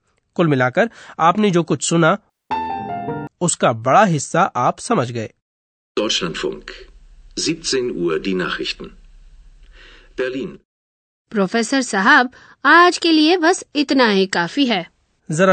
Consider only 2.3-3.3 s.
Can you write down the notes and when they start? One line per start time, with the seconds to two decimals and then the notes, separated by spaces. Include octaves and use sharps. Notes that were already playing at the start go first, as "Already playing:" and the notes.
2.50 E2 A5
2.70 G5
2.80 E1
2.89 F5
3.07 D3 A#4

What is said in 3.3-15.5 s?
उसका बड़ा हिस्सा आप समझ गए Deutschlandfunk. 17 Uhr die Nachrichten. Berlin. Professor साहब आज के लिए बस इतना ही काफ़ी है जरा